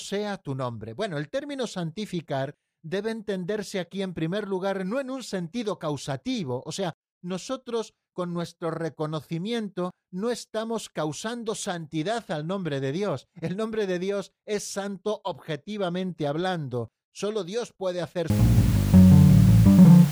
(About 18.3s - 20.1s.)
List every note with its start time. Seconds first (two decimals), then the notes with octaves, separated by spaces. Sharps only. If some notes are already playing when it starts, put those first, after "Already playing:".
Already playing: G#2
18.39 A#1
18.57 G1
18.75 G1
18.93 F#2 F#3
19.11 D3
19.29 A1
19.47 A1
19.65 G2 G3
19.78 F#3
19.85 D3 E3
19.90 F3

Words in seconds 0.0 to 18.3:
sea tu nombre. Bueno, el término santificar debe entenderse aquí en primer lugar no en un sentido causativo, o sea, nosotros con nuestro reconocimiento no estamos causando santidad al nombre de Dios. El nombre de Dios es santo objetivamente hablando. Solo Dios puede hacer